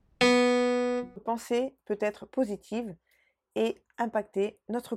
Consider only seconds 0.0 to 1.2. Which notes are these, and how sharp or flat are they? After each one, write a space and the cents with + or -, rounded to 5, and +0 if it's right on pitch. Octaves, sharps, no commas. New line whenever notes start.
B3 -5